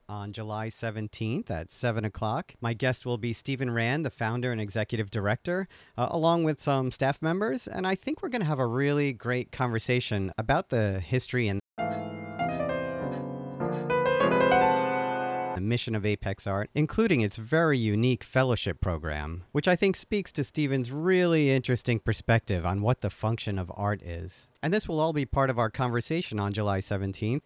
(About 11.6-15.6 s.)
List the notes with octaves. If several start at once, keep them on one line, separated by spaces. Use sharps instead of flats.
G#2 E3 A3 F5
E2 C3 E3 F5
D#5
D5
C5
C#3 F#3 B3 D4
D3 F3 A#3 D4
B4
C5
C3 F3 G#3 C#5
B4
C5
F#5
A5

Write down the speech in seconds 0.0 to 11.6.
on July 17th at 7 o'clock. My guest will be Steven Rand, the founder and executive director, uh, along with some staff members. And I think we're going to have a really great conversation about the history and